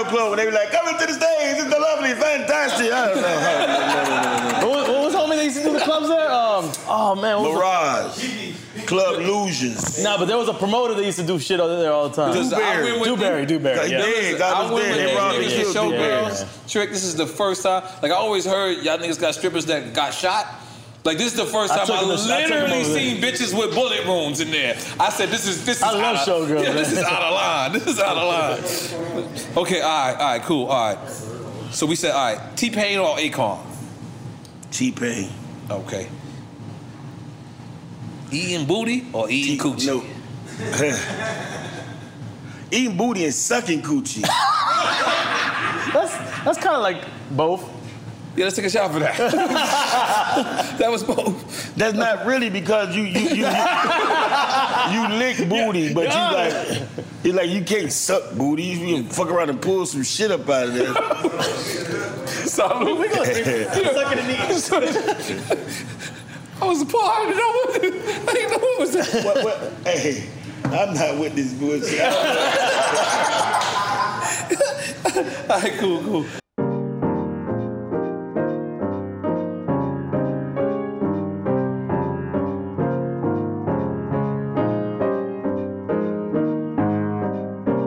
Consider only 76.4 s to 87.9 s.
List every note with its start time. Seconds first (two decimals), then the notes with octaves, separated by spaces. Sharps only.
76.58 C#3 G3 A#3
77.02 F2 D#3 G3 A#3
77.47 A#2 G#3 C4
77.91 F3 C4 D#4 G4 A#4
78.35 D#3 A#3 F4 C5 D#5
78.79 G2 G3 C4
79.24 F3 A#3 D#4
79.68 F2 C#3 G3 C#4
80.13 C#3 G3 C4 D#4
80.56 G#3 C#4 G4 C#5
81.01 G2 D#3 G3
81.45 C3 G3 C4 G4 C5
81.89 F2 C#3 G3
82.34 G2 G3 C#4
82.78 C#3 F3 A#3 F4 C5
83.23 G#2 D#3 A#3 F4
83.67 F2 C3 F3 G#3 C#4
84.11 C#3 G#3 C#4
84.55 A#2 F3 G#3 D#4 G#4
85.00 G3 C#4 G4 C5 D#5
85.44 G2 G3 C4
85.89 F3 G#3 D#4 A#4
86.33 D#3 A#3 D#4
86.78 G#2 D#3 G#3
87.21 G3 C4 D#4
87.66 C3 G3 A#3 C#4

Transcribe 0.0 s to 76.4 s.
club when they be like, coming to the stage, it's the lovely, fantastic. I don't know. No, no, no, no, no. What, was- homie they used to do the clubs there? Um, oh man, what was Mirage, Club Illusions. the, nah, but there was a promoter that used to do shit over there all the time. Because I went with Dewberry, Dewberry. Yeah, Yeah. yeah, God I was went dead. with They these robbed and niggas to killed Showgirls. Dewberry. Trick, this is the first time. Like I always heard, y'all niggas got strippers that got shot. Like this is the first time I, I took literally over there. seen bitches with bullet wounds in there. I said, this is this is I love out of, Showgirls, Yeah, this is out of line. This is out of line. Okay, all right, all right, cool, all right. So we said, all right, T Pain or Akon? T Pain. Okay. Eating booty or eating coochie? No. Eating booty and sucking coochie. That's that's kind of like both. Yeah, let's take a shot for that. that was both. That's not really because you you you. you you lick booty, but you like, it's like you can't suck booty. You can fuck around and pull some shit up out of there. Salud. We gonna suck in the I was appalled. I didn't know what, I didn't know what was that. What, what, hey, I'm not with this bullshit. All right, cool, cool.